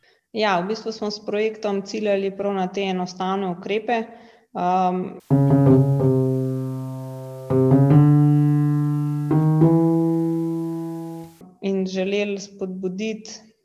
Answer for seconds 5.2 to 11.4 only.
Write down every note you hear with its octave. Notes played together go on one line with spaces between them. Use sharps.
C#3
C#3
C3
C#3
C3
C3
C#3
D3
D#3
E3